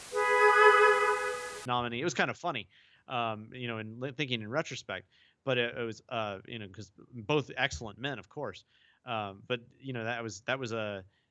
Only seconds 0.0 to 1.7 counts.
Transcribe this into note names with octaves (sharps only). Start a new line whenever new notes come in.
G#4 B4